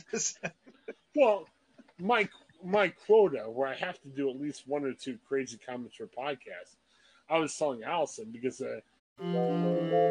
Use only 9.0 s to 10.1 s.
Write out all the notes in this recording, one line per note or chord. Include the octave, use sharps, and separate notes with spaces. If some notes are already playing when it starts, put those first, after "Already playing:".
F3 G4
B4 D#5 F#5
F3 D4
F4 G#4 C5
E3 E4
A4 C5 F5